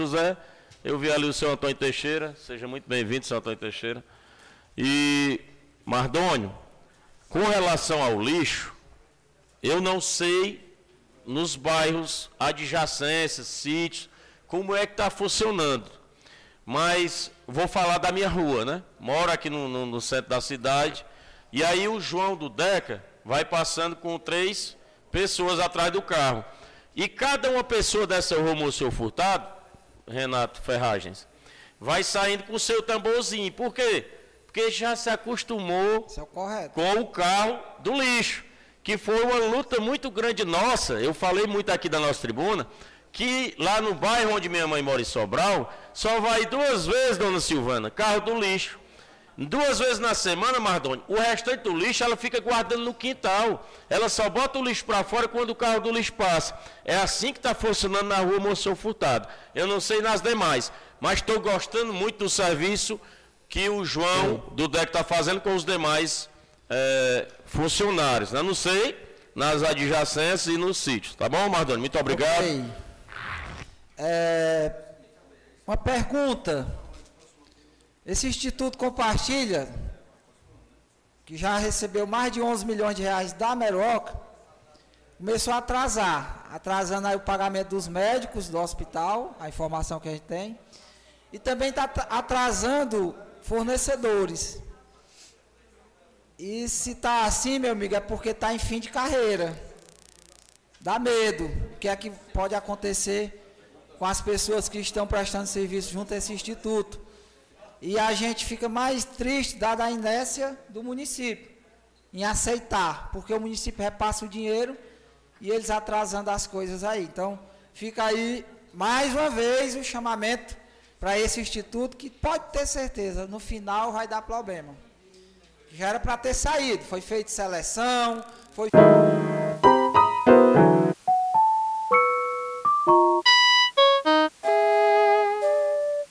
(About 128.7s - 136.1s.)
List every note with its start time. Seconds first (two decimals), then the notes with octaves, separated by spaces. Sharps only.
128.74 D#3 F#3 G#3 A3 D#4 E4
129.64 C4 G4 A#5 B5
129.94 A#5 B5 D#6
130.27 B3 E4 F#4 A#4 C5
130.54 D3 E3 F#3
131.08 F#5
131.34 A5
131.91 B4 C#6 E6 C#7
132.65 D6
132.87 F4 D#5 A#5 C#6
133.26 B5
133.78 C#5
134.06 D#4
134.44 G#4 E5
135.42 D5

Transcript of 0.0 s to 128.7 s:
José, eu vi ali o seu Antônio Teixeira. Seja muito bem-vindo, seu Antônio Teixeira. E, Mardônio, com relação ao lixo, eu não sei nos bairros adjacentes, sítios, como é que está funcionando. Mas vou falar da minha rua, né? Moro aqui no, no, no centro da cidade. E aí o João do Deca vai passando com três pessoas atrás do carro. E cada uma pessoa dessa rua seu Furtado, Renato Ferragens, vai saindo com o seu tamborzinho. Por quê? Porque já se acostumou é com o carro do lixo. Que foi uma luta muito grande nossa. Eu falei muito aqui da nossa tribuna. Que lá no bairro onde minha mãe mora em Sobral, só vai duas vezes, dona Silvana, carro do lixo. Duas vezes na semana, Mardoni, o restante do lixo ela fica guardando no quintal. Ela só bota o lixo para fora quando o carro do lixo passa. É assim que está funcionando na rua Moção Furtado. Eu não sei nas demais, mas estou gostando muito do serviço que o João do DEC está fazendo com os demais é, funcionários. Eu não sei nas adjacências e nos sítios. Tá bom, Mardoni? Muito obrigado. Okay. É, uma pergunta. Esse Instituto Compartilha, que já recebeu mais de 11 milhões de reais da Meroca, começou a atrasar, atrasando aí o pagamento dos médicos do hospital, a informação que a gente tem, e também está atrasando fornecedores. E se está assim, meu amigo, é porque está em fim de carreira. Dá medo. O que é que pode acontecer com as pessoas que estão prestando serviço junto a esse instituto? E a gente fica mais triste, dada a inércia do município, em aceitar, porque o município repassa o dinheiro e eles atrasando as coisas aí. Então, fica aí mais uma vez o chamamento para esse instituto, que pode ter certeza, no final vai dar problema. Já era para ter saído, foi feita seleção, foi